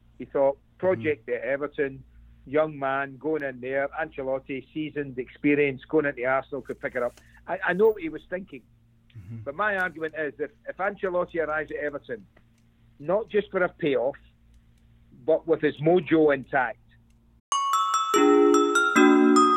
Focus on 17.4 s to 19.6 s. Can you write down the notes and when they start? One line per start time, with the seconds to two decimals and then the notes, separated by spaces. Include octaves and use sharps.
17.52 C#6
17.73 E6
17.94 E6
18.14 D4 F4 G#4 E6
18.54 E6
18.75 F6
18.96 A#3 D4 F#4 E6
19.36 D#6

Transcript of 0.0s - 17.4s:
He thought project at Everton, young man going in there, Ancelotti, seasoned experience, going into Arsenal could pick it up. I, I know what he was thinking, mm-hmm. but my argument is if if Ancelotti arrives at Everton, not just for a payoff, but with his mojo intact